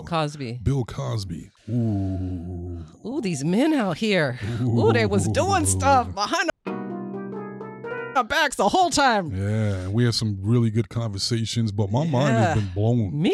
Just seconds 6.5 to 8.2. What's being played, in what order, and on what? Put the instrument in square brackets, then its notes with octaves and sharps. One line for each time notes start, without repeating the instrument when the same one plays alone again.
[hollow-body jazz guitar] C2 B2 G3 A#3 D#4 [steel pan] F#4
[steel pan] F4
G4
A4
G#4
A4
A#4
B4
A#4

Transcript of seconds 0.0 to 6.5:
Cosby. Bill Cosby. Ooh. Ooh, these men out here. Ooh, they was doing stuff behind